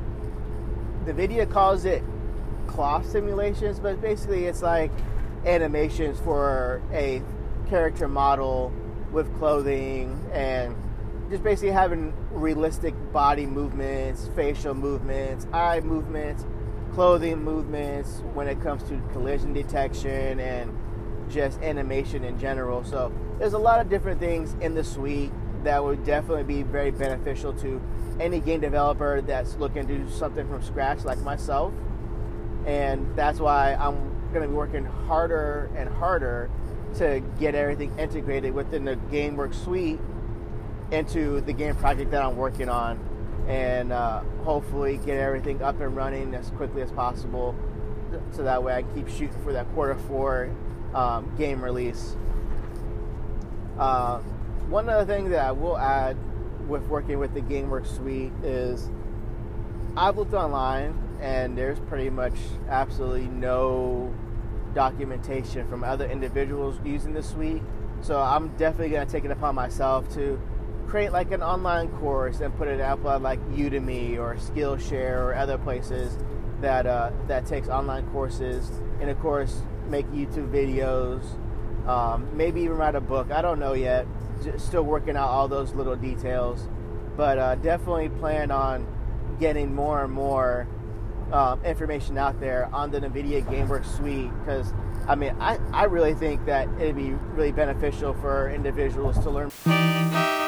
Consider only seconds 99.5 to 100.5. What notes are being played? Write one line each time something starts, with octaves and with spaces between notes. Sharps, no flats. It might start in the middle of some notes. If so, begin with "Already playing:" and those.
E3 D#4 G4 D5
D#4 G4 E5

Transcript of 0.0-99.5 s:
NVIDIA calls it cloth simulations, but basically it's like animations for a character model with clothing and just basically having realistic body movements, facial movements, eye movements, clothing movements when it comes to collision detection and just animation in general. So there's a lot of different things in the suite that would definitely be very beneficial to any game developer that's looking to do something from scratch like myself. And that's why I'm going to be working harder and harder to get everything integrated within the GameWorks suite into the game project that I'm working on and uh, hopefully get everything up and running as quickly as possible so that way I can keep shooting for that quarter four um, game release. Uh, one other thing that I will add with working with the GameWorks suite is I've looked online and there's pretty much absolutely no documentation from other individuals using the suite. So I'm definitely going to take it upon myself to create like an online course and put it up on like Udemy or Skillshare or other places that uh, that takes online courses and of course make YouTube videos, um, maybe even write a book. I don't know yet. Just still working out all those little details, but uh, definitely plan on getting more and more um, information out there on the NVIDIA GameWorks suite because I mean, I, I really think that it'd be really beneficial for individuals to learn